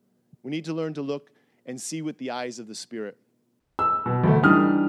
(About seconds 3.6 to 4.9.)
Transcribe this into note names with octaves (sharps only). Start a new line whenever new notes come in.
E6
B2
D2 A3
E3 G3 D4 D#4 D#6 F6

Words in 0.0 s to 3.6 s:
We need to learn to look and see with the eyes of the Spirit.